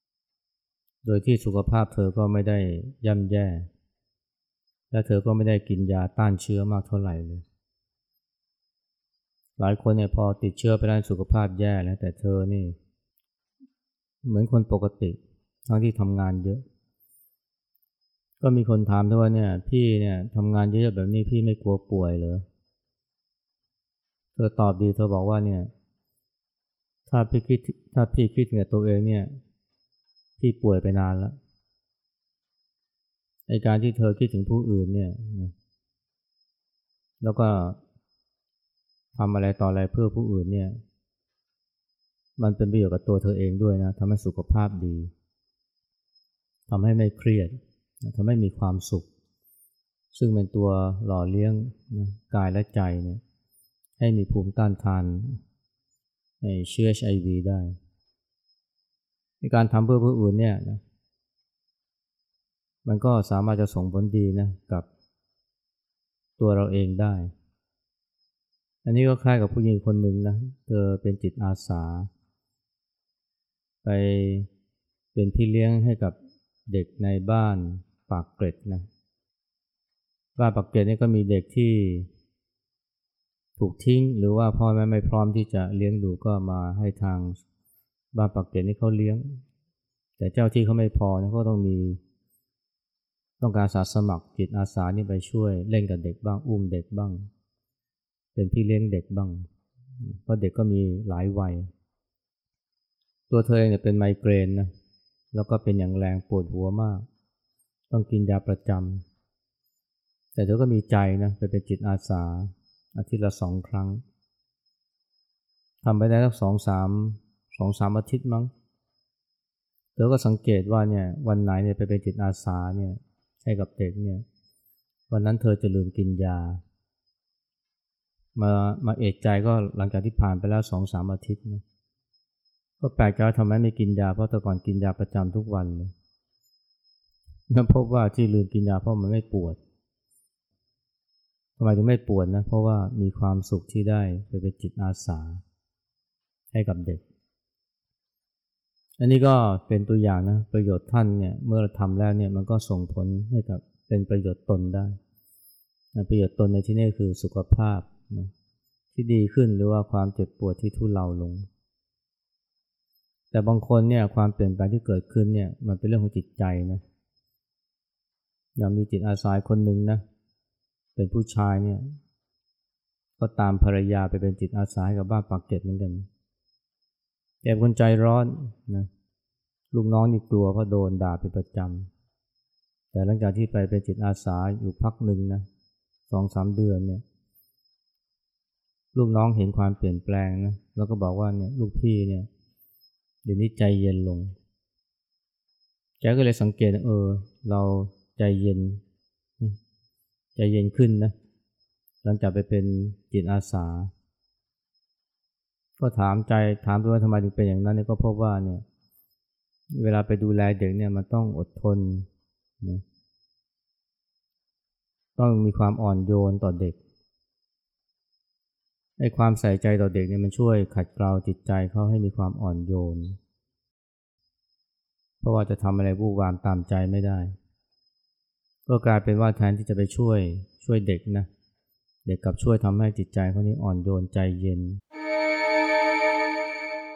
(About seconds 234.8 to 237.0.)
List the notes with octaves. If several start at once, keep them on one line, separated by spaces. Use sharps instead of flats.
D#4 A4 C#7 D7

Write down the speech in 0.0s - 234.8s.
โดยที่สุขภาพเธอก็ไม่ได้ย่ำแย่และเธอก็ไม่ได้กินยาต้านเชื้อมากเท่าไหร่เลยหลายคนเนี่ยพอติดเชื้อไปแล้วสุขภาพแย่แล้วแต่เธอนี่เหมือนคนปกติทั้งที่ทำงานเยอะก็มีคนถามด้วยว่าเนี่ย พี่เนี่ยทำงานเยอะแบบนี้พี่ไม่กลัวป่วยเหรอเธอตอบดีเธอบอกว่าเนี่ยถ้าพี่คิดถ้าพี่คิดกับตัวเองเนี่ยที่ป่วยไปนานแล้วในการที่เธอคิดถึงผู้อื่นเนี่ยแล้วก็ทำอะไรต่ออะไรเพื่อผู้อื่นเนี่ยมันเป็นประโยชน์กับตัวเธอเองด้วยนะทำให้สุขภาพดีทำให้ไม่เครียดทำให้มีความสุขซึ่งเป็นตัวหล่อเลี้ยงนะกายและใจเนี่ยให้มีภูมิต้านทาน เชื้อ HIV ได้ การทำเพื่อผู้อื่นเนี่ยนะมันก็สามารถจะส่งผลดีนะกับตัวเราเองได้อันนี้ก็คล้ายกับผู้หญิงคนหนึ่งนะเธอเป็นจิตอาสาไปเป็นพี่เลี้ยงให้กับเด็กในบ้านปากเกร็ดนะบ้านปากเกร็ดนี่ก็มีเด็กที่ถูกทิ้งหรือว่าพ่อแม่ไม่พร้อมที่จะเลี้ยงดูก็มาให้ทางบ้านปักเกร็ดนี่เขาเลี้ยงแต่เจ้าที่เขาไม่พอนะก็ต้องมีต้องการสาสมัครจิตอาสานี่ไปช่วยเล่นกับเด็กบ้าง อุ้มเด็กบ้างเป็นพี่เลี้ยงเด็กบ้างเพราะเด็กก็มีหลายวัยตัวเธอเองเนี่ยเป็นไมเกรนนะแล้วก็เป็นอย่างแรงปวดหัวมากต้องกินยาประจำแต่เธอก็มีใจนะไปเป็นจิตอาสาอาทิตย์ละสองครั้งทำไปได้สักสองสามสองสามอาทิตย์มั้งเธอก็สังเกตว่าเนี่ยวันไหนเนี่ยไปเป็นจิตอาสาเนี่ยให้กับเด็กเนี่ยวันนั้นเธอจะลืมกินยามามาเอกใจก็หลังจากที่ผ่านไปแล้วสองสามอาทิตย์นะก็แปลกใจทำไมไม่กินยาเพราะแต่ก่อนกินยาประจำทุกวันเลยนั่นพบว่าที่ลืมกินยาเพราะมันไม่ปวดทำไมถึงไม่ปวดนะเพราะว่ามีความสุขที่ได้ไปเป็นจิตอาสาให้กับเด็กอันนี้ก็เป็นตัวอย่างนะประโยชน์ท่านเนี่ยเมื่อเราทำแล้วเนี่ยมันก็ส่งผลให้กับเป็นประโยชน์ตนได้ประโยชน์ตนในที่นี้คือสุขภาพนะที่ดีขึ้นหรือว่าความเจ็บปวดที่ทุเลาลงแต่บางคนเนี่ยความเปลี่ยนแปลงที่เกิดขึ้นเนี่ยมันเป็นเรื่องของจิตใจนะอย่างมีจิตอาสาคนหนึ่งนะเป็นผู้ชายเนี่ยก็ตามภรรยาไปเป็นจิตอาสากับบ้านปากเก็ตเหมือนกันแอบคนใจร้อนนะลูกน้องนี่กลัวเพราะโดนด่าเป็นประจำแต่หลังจากที่ไปเป็นจิตอาสาอยู่พักหนึ่งนะสองสามเดือนเนี่ยลูกน้องเห็นความเปลี่ยนแปลงนะแล้วก็บอกว่าเนี่ยลูกพี่เนี่ยเดี๋ยวนี้ใจเย็นลงแกก็เลยสังเกตเออเราใจเย็นใจเย็นขึ้นนะหลังจากไปเป็นจิตอาสาก็ถามใจถามด้วยว่าทำไมถึงเป็นอย่างนั้นเนี่ยก็พบว่าเนี่ยเวลาไปดูแลเด็กเนี่ยมันต้องอดทนนะต้องมีความอ่อนโยนต่อเด็กไอ้ความใส่ใจต่อเด็กเนี่ยมันช่วยขัดเกลาจิตใจเขาให้มีความอ่อนโยนเพราะว่าจะทำอะไรวู่วามตามใจไม่ได้ก็กลายเป็นว่าแทนที่จะไปช่วยช่วยเด็กนะเด็กกับช่วยทำให้จิตใจเขานี้อ่อนโยนใจเย็น